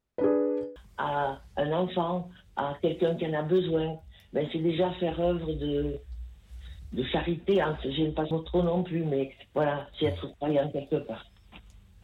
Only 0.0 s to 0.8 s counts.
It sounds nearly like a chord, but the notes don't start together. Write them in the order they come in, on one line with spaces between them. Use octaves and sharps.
B4 D4 G#4